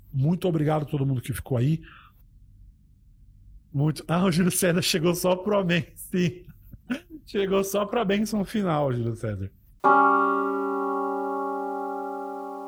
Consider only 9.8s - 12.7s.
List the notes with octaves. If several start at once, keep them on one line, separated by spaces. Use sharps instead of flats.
G3 C#4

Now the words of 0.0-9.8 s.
Muito obrigado a todo mundo que ficou aí. Muito. Ah, o Júlio César chegou só pro amém, sim. Chegou só pra bênção final, Júlio César.